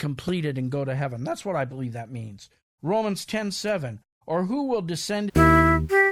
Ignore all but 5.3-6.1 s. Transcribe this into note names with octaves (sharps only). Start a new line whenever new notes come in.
D#2 E4
G4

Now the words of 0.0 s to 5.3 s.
completed and go to heaven. That's what I believe that means. Romans 10:7 or who will descend